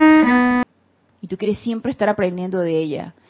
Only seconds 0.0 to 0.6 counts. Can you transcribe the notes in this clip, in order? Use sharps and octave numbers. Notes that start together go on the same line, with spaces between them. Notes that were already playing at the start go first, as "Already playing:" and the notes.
Already playing: D#4
B3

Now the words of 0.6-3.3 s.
y tú quieres siempre estar aprendiendo de ella.